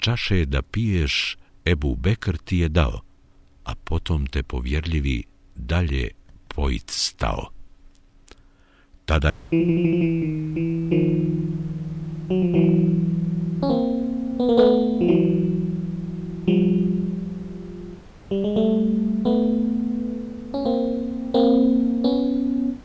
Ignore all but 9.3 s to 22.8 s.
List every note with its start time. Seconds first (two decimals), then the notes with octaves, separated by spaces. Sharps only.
9.52 E3
9.60 F3
9.69 E3
9.77 F3
9.84 E3
9.93 F3
10.01 E3
10.22 D#3
10.56 E3
10.91 D#3 F3
12.30 F#3
12.42 F3
12.54 E3 F#3
13.63 C#4
13.69 A#3 C4
14.40 B3
14.49 A#3
14.57 A3 B3
15.01 F3
15.08 E3 F#3
16.48 F3 G3
18.31 G3
18.44 G#3
18.56 G3 A3
19.25 A3 B3
20.54 C#4
20.65 A#3 C4
21.34 A#3 C4
22.04 B3 C#4